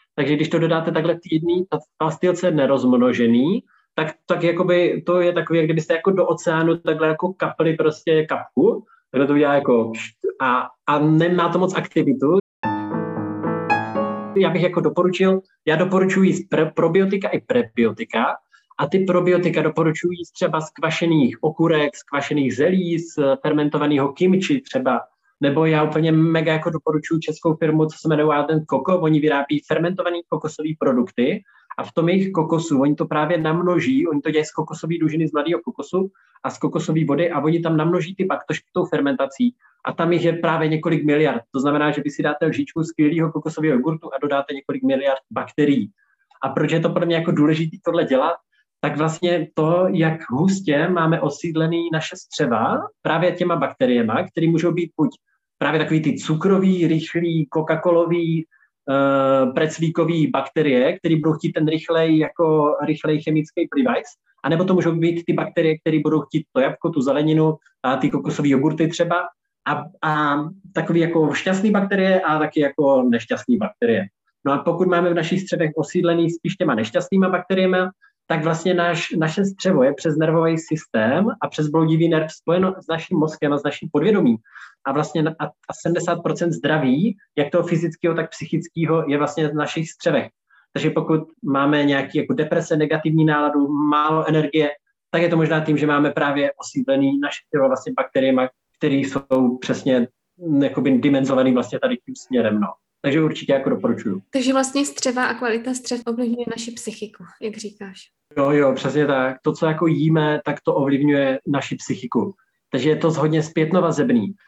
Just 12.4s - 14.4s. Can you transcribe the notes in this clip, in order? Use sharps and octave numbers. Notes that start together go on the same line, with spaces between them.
G#2 A5
E3 A3
G#2
E3 A3
A2 G#5
G#3 C#5